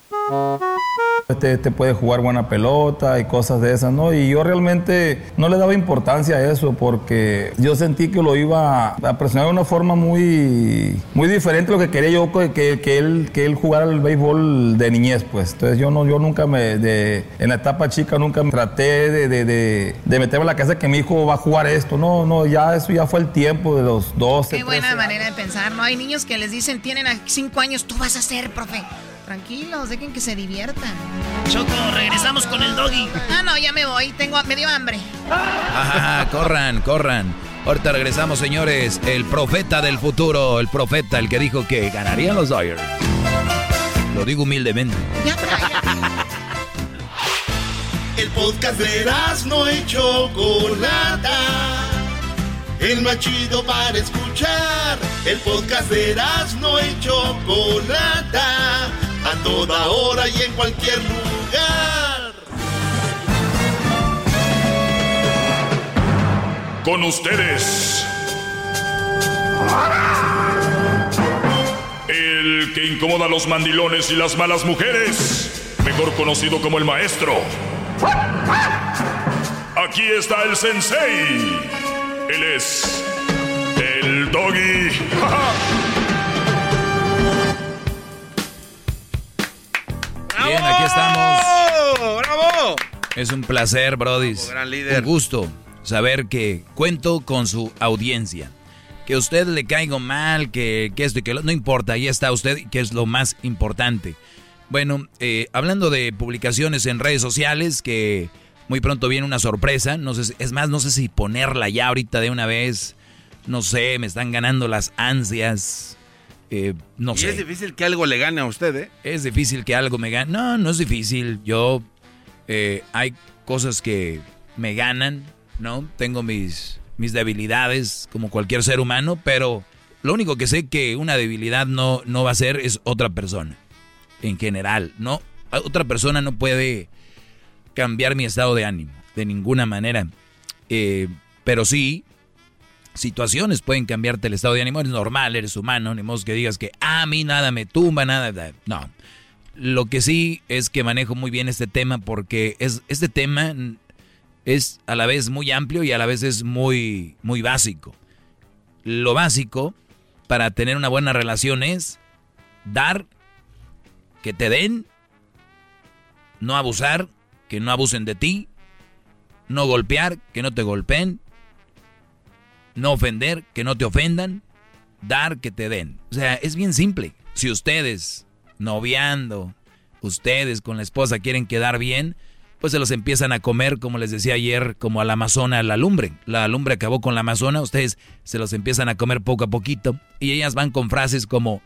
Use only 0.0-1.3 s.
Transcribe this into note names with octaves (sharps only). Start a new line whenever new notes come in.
G#4
C#3
F#4
B5
A#4